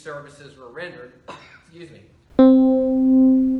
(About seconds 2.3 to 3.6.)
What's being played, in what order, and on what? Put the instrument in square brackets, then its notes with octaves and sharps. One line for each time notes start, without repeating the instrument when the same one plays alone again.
[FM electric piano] C4